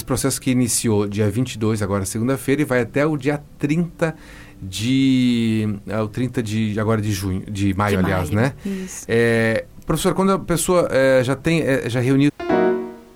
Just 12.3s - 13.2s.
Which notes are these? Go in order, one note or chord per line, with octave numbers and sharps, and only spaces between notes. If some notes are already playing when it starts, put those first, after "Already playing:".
F4
F#3 A#3 D#4 E4 F#4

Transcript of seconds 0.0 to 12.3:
processo que iniciou dia 22, agora segunda-feira, e vai até o dia 30 de... É, o 30 de, agora de junho, de maio, de aliás, maio. né? Isso. É, professor, quando a pessoa é, já tem, é, já reuniu